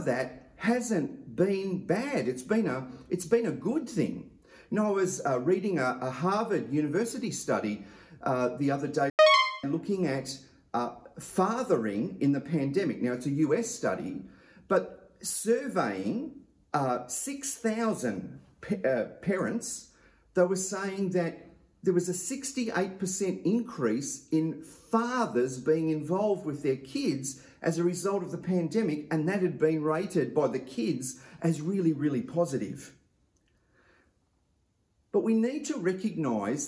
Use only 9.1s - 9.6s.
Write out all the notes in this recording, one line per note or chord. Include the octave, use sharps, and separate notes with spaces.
D#5
C#6
C6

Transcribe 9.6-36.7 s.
looking at uh, fathering in the pandemic. Now, it's a US study, but surveying uh, 6,000 pa- uh, parents, they were saying that there was a 68% increase in fathers being involved with their kids as a result of the pandemic, and that had been rated by the kids as really, really positive. But we need to recognize